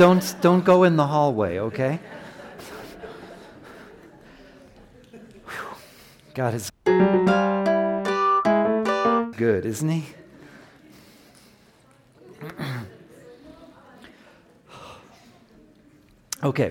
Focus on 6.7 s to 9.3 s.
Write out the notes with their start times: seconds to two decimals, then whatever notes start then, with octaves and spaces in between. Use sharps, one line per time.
6.86 F#3 G#4
7.00 G3
7.13 F#3
7.26 G3 C5 F5 G#5
7.66 E4
8.05 G4 B4 D5
8.45 G#3 E4
8.65 A3
8.85 G4 B4 D5
9.05 A#3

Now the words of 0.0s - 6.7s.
don't, don't go in the hallway, okay? God is